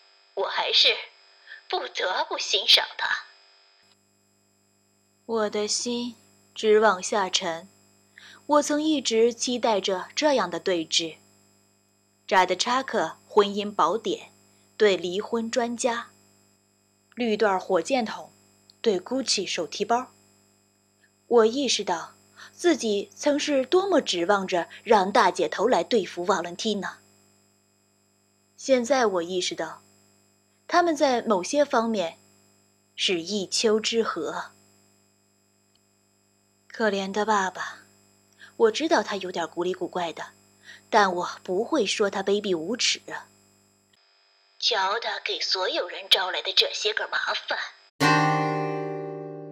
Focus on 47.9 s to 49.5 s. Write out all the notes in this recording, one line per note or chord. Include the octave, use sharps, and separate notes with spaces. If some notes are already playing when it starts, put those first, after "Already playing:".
D#3 D4 F#4 G4 C5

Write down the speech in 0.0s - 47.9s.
我还是不得不欣赏他。我的心直往下沉。我曾一直期待着这样的对峙：扎德查克婚姻宝典对离婚专家，绿缎火箭筒 对 GUCCI 手提包。我意识到，自己曾是多么指望着让大姐头来对付瓦伦蒂娜。现在我意识到，他们在某些方面是一丘之貉。可怜的爸爸，我知道他有点古里古怪的，但我不会说他卑鄙无耻啊。瞧他给所有人招来的这些个麻烦，